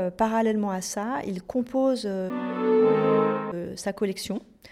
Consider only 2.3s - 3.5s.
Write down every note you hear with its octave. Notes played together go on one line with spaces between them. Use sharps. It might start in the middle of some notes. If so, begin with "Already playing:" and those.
Already playing: F#3 B3 D4
A4
D#3 G#3 C4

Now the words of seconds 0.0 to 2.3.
parallèlement à ça, il compose